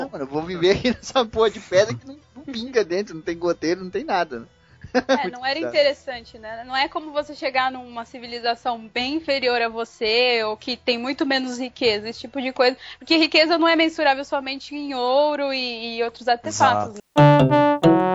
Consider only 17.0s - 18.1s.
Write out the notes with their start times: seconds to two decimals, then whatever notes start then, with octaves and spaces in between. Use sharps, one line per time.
17.17 D3 D4
17.40 C3
17.51 D4
17.84 E3 F#3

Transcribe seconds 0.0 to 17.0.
né, mano? Eu vou viver aqui nessa porra de pedra que não, não pinga dentro, não tem goteiro, não tem nada. Né? É, não era interessante, né? Não é como você chegar numa civilização bem inferior a você, ou que tem muito menos riqueza, esse tipo de coisa. Porque riqueza não é mensurável somente em ouro e, e outros artefatos, Exato.